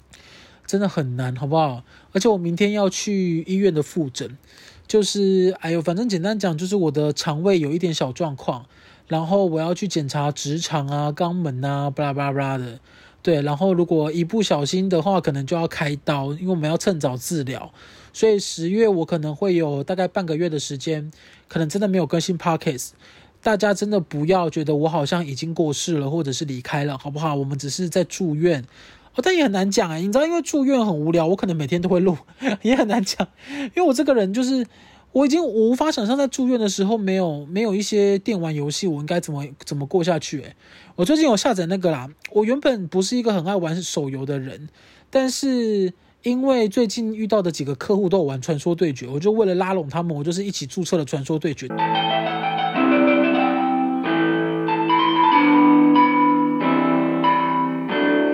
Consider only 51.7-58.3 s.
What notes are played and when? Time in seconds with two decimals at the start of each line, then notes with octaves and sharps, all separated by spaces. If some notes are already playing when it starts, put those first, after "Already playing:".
Already playing: E3 A3 E4
51.79 A5
51.95 G5
52.11 E5
52.26 F#5
52.43 G5
52.58 F#5
52.74 F#3 C4 E4 E5
52.92 D5
53.07 D5
53.24 E5
53.35 F#5
53.39 G5
54.04 A2 E3 A3 E4
54.68 A5
54.89 B5
54.99 C6
55.16 B5
55.24 A5
55.32 E3 B3 D4 B5
55.96 B5
56.60 E3 G3 C4 E4
57.24 B5
57.89 A2 F#3 A3 D4